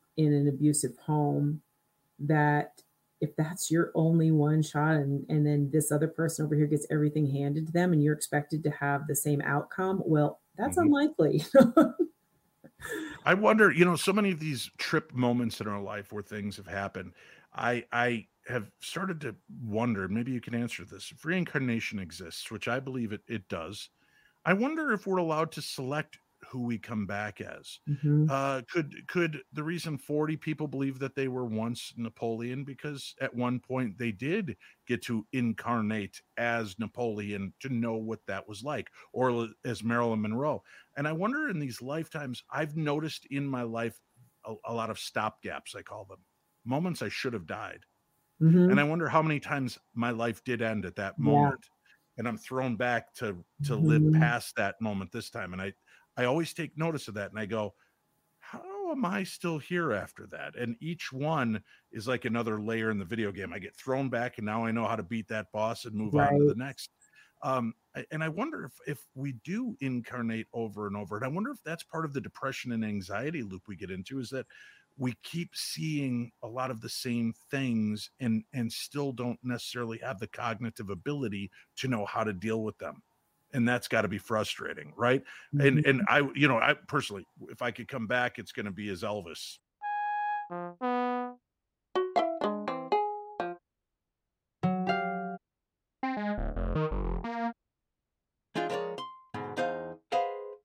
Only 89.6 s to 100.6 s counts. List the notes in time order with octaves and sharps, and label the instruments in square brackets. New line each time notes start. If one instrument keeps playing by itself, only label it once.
[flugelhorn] G#5
F3
B3
[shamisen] F#4
E4 E5 F5
G#3 D4
E3 C4
G#4
F3
[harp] F#3
G4 F5
[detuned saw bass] C4
G#3
D1
F1
D#3
G1
F1
A#3
[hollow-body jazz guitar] E3 G#3 D4 D#4 F4
F3 G#3 A#4 C#5 D5
C6
D2 G#2 B2
E2 D#4 C5 F5
G#4 B4 C5 D#5 F5 F#5